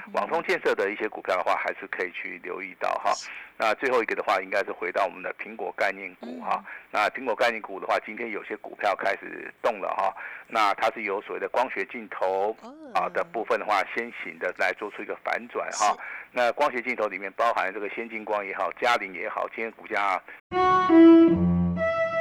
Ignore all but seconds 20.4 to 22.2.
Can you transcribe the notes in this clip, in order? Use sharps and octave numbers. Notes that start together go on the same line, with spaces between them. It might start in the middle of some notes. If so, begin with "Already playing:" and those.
F#4
E4
F2
E5